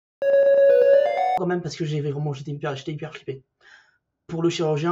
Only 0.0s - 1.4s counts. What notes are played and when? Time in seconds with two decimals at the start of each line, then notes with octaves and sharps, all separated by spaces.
0.22 C#5
0.34 C#5
0.46 C#5
0.58 C#5
0.69 B4
0.82 C#5
0.93 D5
1.06 F5
1.17 F#5